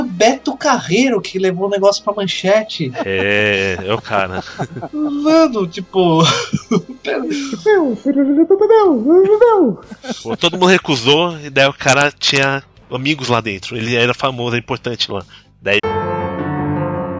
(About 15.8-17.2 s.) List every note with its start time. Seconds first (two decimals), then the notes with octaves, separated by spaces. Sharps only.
15.83 G1 A4
16.02 F3
16.20 F#2
16.39 D3
16.57 G1
16.76 F3
16.94 F#2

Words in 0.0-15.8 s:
o Beto Carreiro que levou o negócio pra manchete. É, é o cara. Mano, tipo. Pô, todo mundo recusou, e daí o cara tinha amigos lá dentro. Ele era famoso, é importante lá. Daí